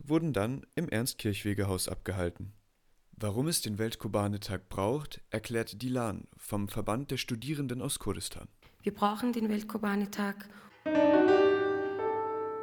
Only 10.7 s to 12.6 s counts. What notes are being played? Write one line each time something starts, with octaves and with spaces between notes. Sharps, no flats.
D#4
D4
D#4
F#4
G4
A4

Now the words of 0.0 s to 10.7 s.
wurden dann im Ernst-Kirchwege-Haus abgehalten. Warum es den Weltkubanetag braucht, erklärt Dilan vom Verband der Studierenden aus Kurdistan. Wir brauchen den Weltkubanetag,